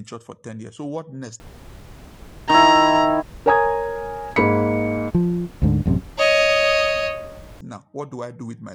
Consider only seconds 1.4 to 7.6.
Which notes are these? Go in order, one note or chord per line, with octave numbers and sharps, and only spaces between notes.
D#3 E4 A#5
A#4 C#5 G#5 A#5 D#6 G#6
G#2 A#3 B5 C#7
F3
D2 G#2 D3
A1 F#2 C3
C#5 D#5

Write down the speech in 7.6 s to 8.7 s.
now? What do I do with my